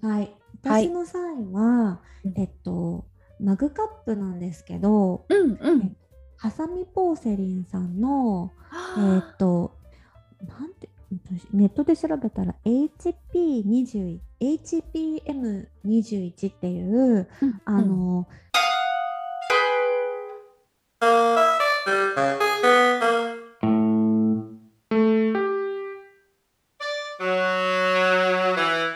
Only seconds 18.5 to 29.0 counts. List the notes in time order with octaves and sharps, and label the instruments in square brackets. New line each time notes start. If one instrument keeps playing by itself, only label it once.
[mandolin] F5 F#5 D#6
G#4 B4 G5 C6
[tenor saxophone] A#3
E5
D5
G3
C#3
G#4
B3
A#3
[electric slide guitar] A2
[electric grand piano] A3
G4
[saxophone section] D5
F#3
E3